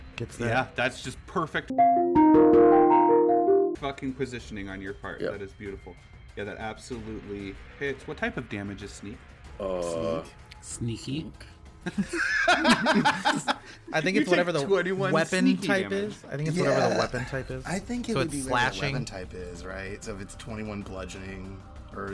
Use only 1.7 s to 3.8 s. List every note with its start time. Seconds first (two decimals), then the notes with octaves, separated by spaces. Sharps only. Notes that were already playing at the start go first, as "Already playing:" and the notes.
Already playing: C4
1.78 F5
1.96 F4
2.15 D#4 A#5
2.34 F4 A#4
2.53 F4 A#4
2.72 G5
2.90 A#5
3.09 A#4
3.29 F5
3.47 G4